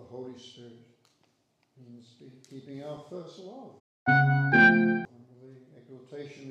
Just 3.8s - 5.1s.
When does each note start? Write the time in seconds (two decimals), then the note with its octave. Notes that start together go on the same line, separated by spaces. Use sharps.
4.07 C#3 F#5
4.52 F3 A3 G5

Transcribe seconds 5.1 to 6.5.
And the exhortation